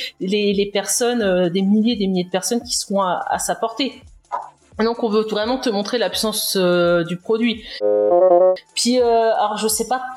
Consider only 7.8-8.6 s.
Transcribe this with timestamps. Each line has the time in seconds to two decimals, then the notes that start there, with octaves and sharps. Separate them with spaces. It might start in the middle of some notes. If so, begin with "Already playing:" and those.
Already playing: G#2
8.10 F3
8.20 F#3
8.30 F3
8.40 F#3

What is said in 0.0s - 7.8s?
les, les personnes euh, des milliers des milliers de personnes qui seront à, à sa portée donc on veut vraiment te montrer la puissance euh, du produit.